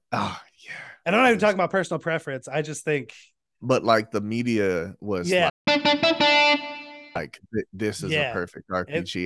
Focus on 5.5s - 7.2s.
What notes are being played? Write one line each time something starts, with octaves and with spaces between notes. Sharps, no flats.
D4
D4
E4
D4